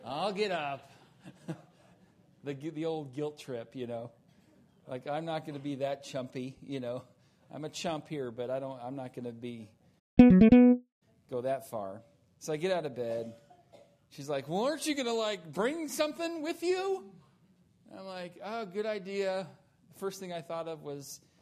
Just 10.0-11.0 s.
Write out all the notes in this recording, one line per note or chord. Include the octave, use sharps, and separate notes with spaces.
B3
F#3
A3
B3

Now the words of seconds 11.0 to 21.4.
go that far. So I get out of bed. She's like, Well, aren't you going to like bring something with you? I'm like, Oh, good idea. The first thing I thought of was